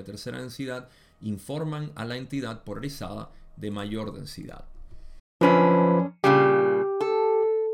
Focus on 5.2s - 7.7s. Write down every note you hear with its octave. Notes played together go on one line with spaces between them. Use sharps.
F#2 F3 C#4 D4 B4 B5
A#2 C#3 G3 G4
A4